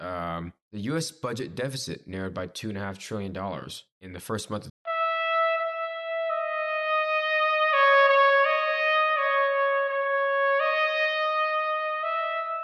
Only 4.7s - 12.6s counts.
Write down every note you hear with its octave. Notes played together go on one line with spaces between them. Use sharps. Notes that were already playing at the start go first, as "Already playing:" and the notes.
E5
E5
D#5
C#5
C#5
D#5
C#5
C#5
D#5
E5